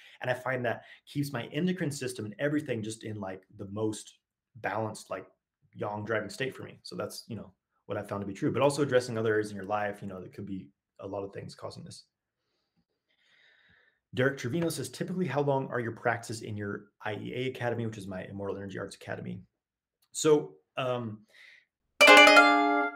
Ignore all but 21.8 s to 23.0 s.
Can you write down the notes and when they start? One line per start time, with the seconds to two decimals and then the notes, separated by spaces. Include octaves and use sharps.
22.01 D5
22.07 D4 G#4 C5
22.17 D5
22.27 D#5
22.36 F5